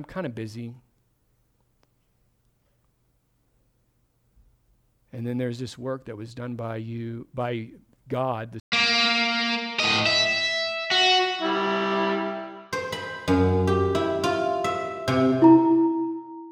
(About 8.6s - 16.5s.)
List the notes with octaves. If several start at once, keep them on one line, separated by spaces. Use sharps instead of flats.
A#3
A2 D#5
E5
F#4
G3 E4
C5
B5
F#2
G4
E4
F4
E5
C3
E4 A#5